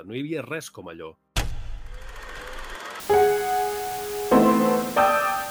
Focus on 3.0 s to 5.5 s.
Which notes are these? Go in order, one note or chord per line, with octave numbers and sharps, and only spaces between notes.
G#4 F#5
E3 A3 B3 C4 D#4 C5
D5 G5 A5 D#6 E6 G6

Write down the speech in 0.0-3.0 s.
No hi havia res com allò.